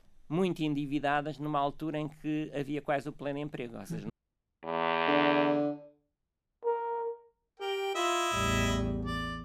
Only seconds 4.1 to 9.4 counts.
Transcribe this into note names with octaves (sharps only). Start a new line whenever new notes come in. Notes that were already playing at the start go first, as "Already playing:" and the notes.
E2
D3
A#4
G4 A#4 G5
E4 F4 D#5 E5
A1 E2 G3
D5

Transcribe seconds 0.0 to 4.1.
muito endividadas numa altura em que havia quase o pleno emprego, ou seja, uhum.